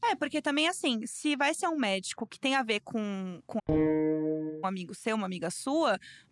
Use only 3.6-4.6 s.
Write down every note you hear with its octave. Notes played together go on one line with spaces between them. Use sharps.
D#3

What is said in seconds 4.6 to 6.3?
um amigo seu, uma amiga sua,